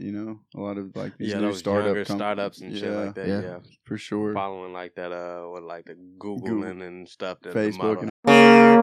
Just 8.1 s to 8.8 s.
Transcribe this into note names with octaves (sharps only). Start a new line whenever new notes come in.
C#3 A#3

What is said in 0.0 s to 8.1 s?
You know, a lot of like these yeah, new those startup com- startups and shit like that. Yeah. yeah. for sure. following like that uh what like the googling and stuff that the Facebook model and